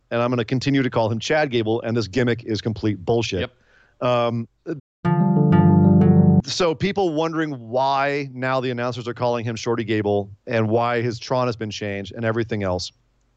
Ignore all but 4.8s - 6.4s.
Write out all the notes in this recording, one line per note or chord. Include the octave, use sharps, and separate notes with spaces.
D3 F3
G3
D3
G2 F3
G2
G3
D3 F#3
G3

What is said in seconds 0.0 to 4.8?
And I'm going to continue calling him Chad Gable because I'm not a bully and I'm not an asshole, and I'm going to continue to call him Chad Gable. And this gimmick is complete bullshit. Yep.